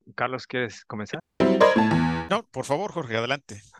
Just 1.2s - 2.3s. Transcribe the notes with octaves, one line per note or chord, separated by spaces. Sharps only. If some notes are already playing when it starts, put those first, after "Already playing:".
F#3 G3 C4 E4
A#4 C5 D5 D#5 B5 G#6
A2 A5
E2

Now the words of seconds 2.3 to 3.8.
No, por favor, Jorge, adelante.